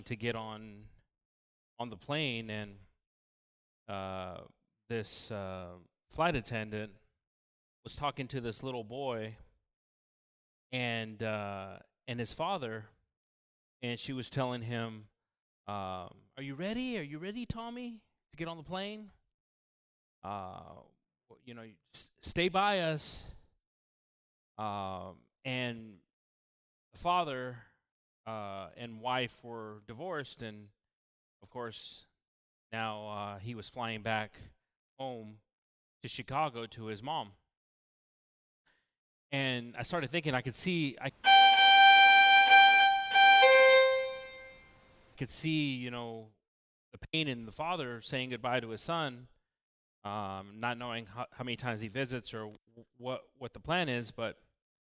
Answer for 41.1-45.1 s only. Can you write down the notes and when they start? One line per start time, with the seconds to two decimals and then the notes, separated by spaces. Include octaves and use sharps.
41.25 G5
41.55 G5
42.49 G5
43.12 G5
43.42 C5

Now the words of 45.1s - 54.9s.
could see, you know, the pain in the father saying goodbye to his son um, not knowing how, how, many times he visits or what what the plan is, but